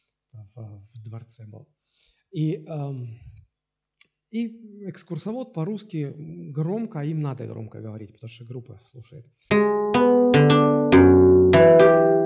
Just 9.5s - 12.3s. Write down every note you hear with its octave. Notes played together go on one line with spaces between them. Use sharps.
G#3
B3
D3
D4
F#2
E3
G4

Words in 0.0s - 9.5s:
в, в дворце был. И, э, и экскурсовод по-русски громко, а им надо громко говорить, потому что группа слушает,